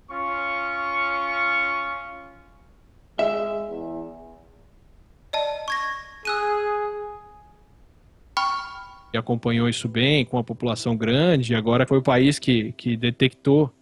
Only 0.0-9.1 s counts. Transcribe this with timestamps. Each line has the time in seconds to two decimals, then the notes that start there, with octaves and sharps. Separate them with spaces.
0.11 C#4 F4 C#6
3.19 G#3 E5
3.69 E2
5.33 D5 D#5 A5
5.68 C#6 G#6 A#6
6.25 G#4 E6 F#6 D#7
8.37 G5 B5 C#6 F6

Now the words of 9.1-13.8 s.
acompanhou isso bem, com a população grande. Agora foi o país que, que detectou